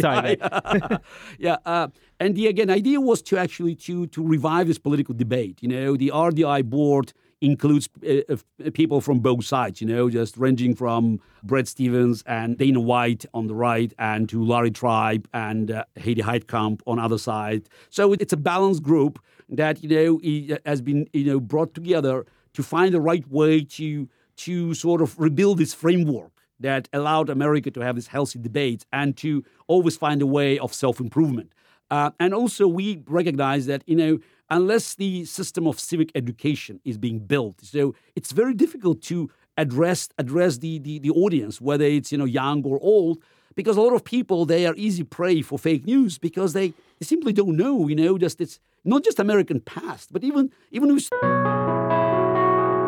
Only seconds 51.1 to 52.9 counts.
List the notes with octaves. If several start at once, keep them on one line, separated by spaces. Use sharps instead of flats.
B4
B2 F#3 C#5
G#4
E4
E4
F#4
F#4
G#4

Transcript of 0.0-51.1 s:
Sorry. yeah, uh, and the again idea was to actually to to revive this political debate. You know, the RDI board includes uh, uh, people from both sides, you know, just ranging from Bret Stephens and Dana White on the right and to Larry Tribe and uh, Heidi Heitkamp on other side. So it's a balanced group that, you know, uh, has been, you know, brought together to find the right way to to sort of rebuild this framework that allowed America to have this healthy debate and to always find a way of self-improvement. Uh, and also, we recognize that you know unless the system of civic education is being built. So it's very difficult to address address the, the, the audience, whether it's you know young or old, because a lot of people they are easy prey for fake news because they, they simply don't know, you know, just it's not just American past, but even even if